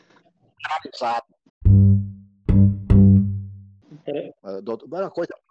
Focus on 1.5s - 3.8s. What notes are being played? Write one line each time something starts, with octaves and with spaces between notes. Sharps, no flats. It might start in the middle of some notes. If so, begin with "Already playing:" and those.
G2
G2
G2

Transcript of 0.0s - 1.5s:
paralisado.